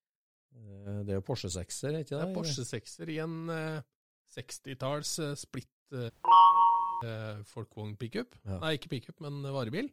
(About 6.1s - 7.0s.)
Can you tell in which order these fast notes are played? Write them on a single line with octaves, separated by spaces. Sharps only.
B5 A#5 C#6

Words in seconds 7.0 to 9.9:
folkevogn-pickup. Ja. Nei, ikke pickup, men varebil.